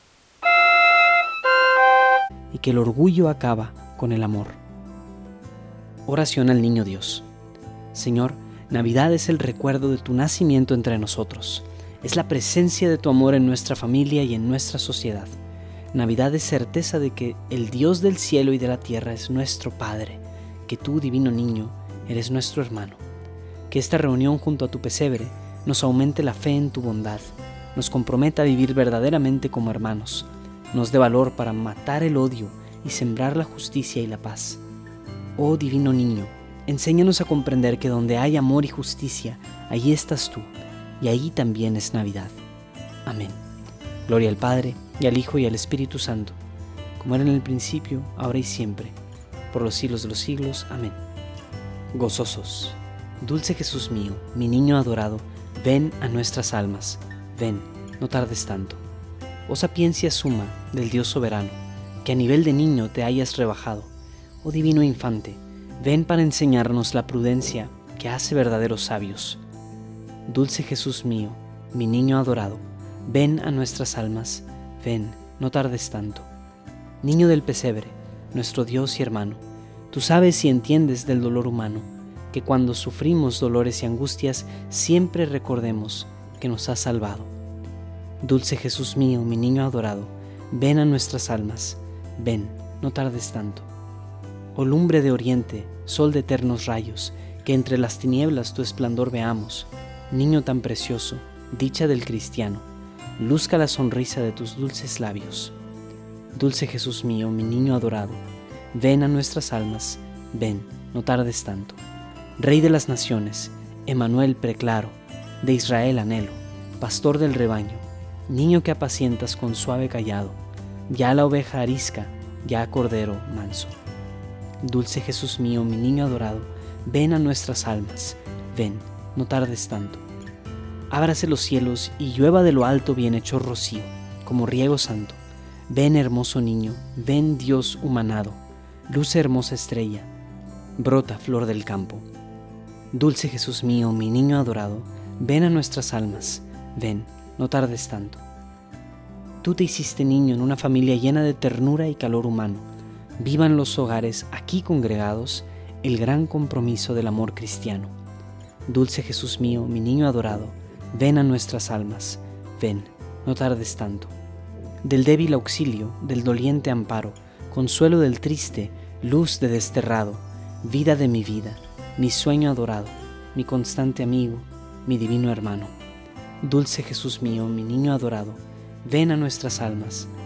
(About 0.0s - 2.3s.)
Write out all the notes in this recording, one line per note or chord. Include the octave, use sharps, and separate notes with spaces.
F5 E6
C5 F6
G5